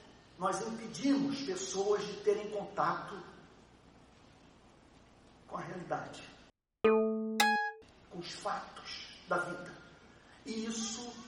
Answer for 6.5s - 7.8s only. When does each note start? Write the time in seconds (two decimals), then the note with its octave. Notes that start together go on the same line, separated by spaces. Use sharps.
6.84 A3 A4
7.40 G#5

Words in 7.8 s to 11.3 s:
com os fatos da vida. E isso